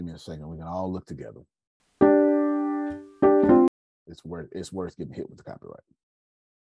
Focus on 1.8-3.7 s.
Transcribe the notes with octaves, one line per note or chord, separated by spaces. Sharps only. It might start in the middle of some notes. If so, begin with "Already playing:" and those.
D4 G4
D4 G4
D4
C4 F4